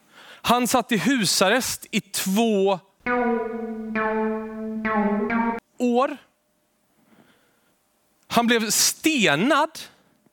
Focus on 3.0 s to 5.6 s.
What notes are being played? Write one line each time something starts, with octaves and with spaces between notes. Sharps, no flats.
B3
A#3
A3
A3
A3
G#3
G3
G#3
A#3
A#3